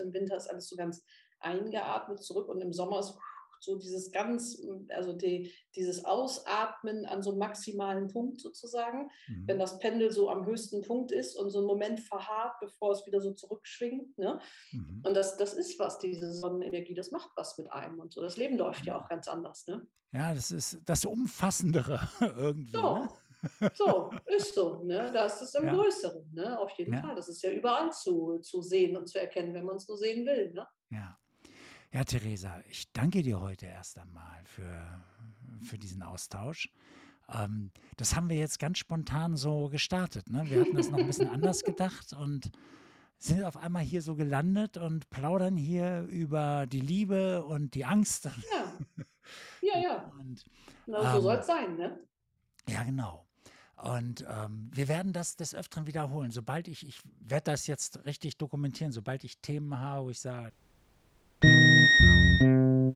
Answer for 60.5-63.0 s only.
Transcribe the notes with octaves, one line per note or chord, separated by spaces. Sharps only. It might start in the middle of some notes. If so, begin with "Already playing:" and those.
B2 D#3 A#6
C2 F2
C3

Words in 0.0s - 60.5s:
Im Winter ist alles so ganz eingeatmet zurück und im Sommer ist so dieses ganz, also die, dieses Ausatmen an so einem maximalen Punkt sozusagen Mhm. wenn das Pendel so am höchsten Punkt ist und so einen Moment verharrt, bevor es wieder so zurückschwingt. Ne? Mhm. Und das, das ist was, diese Sonnenenergie, das macht was mit einem und so. Das Leben läuft ja auch ganz anders. Ne? Ja, das ist das Umfassendere irgendwie. So, Ne? so, ist so. Ne? Da ist es im Ja. Größeren, ne? auf jeden Ja. Fall. Das ist ja überall zu, zu sehen und zu erkennen, wenn man es nur sehen will. Ne? Ja. Ja, Theresa, ich danke dir heute erst einmal für, für diesen Austausch. Ähm, das haben wir jetzt ganz spontan so gestartet. Ne? Wir hatten das noch ein bisschen anders gedacht und sind auf einmal hier so gelandet und plaudern hier über die Liebe und die Angst. Ja, ja, ja. Und Na, so Ähm, soll es sein. Ne? ja, genau. Und ähm, wir werden das des Öfteren wiederholen. Sobald ich, ich werde das jetzt richtig dokumentieren, sobald ich Themen habe, wo ich sage,